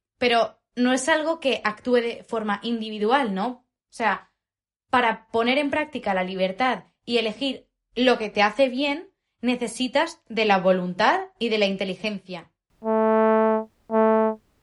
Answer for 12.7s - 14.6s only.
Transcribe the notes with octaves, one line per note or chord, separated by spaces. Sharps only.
A3
A3